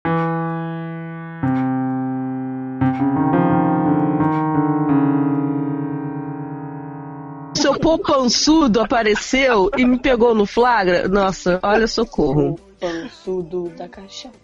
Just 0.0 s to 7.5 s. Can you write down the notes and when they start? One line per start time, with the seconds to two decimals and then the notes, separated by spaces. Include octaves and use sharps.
0.05 E3
1.43 C3
2.81 C3
3.00 C#3
3.16 D#3
3.33 F3
3.50 D#3
3.85 D3
4.20 D#3
4.54 D3
4.89 C#3